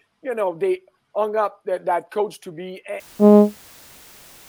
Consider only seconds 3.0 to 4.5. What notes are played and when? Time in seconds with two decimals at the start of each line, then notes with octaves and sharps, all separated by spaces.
3.21 G#3